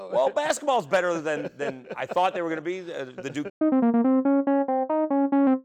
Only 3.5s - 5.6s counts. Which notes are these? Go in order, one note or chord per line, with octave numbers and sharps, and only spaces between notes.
D#4
C4
A#3
A#3
C4
C#4
C#4
C4
D#4
C#4
C#4
C4